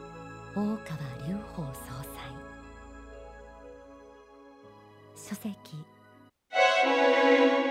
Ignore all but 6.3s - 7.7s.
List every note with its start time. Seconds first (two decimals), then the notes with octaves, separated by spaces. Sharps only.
6.54 C5 C#5 E5 F#5
6.86 C4 C#4 E4 B4 C#5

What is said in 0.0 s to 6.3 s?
大川隆法総裁。書籍